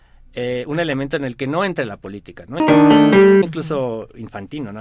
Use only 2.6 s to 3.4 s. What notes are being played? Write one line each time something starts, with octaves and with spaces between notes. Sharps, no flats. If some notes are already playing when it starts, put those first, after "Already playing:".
Already playing: D#4
D#3 D4
A3
G3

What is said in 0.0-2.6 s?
eh, un elemento en el que no entre la política, ¿no?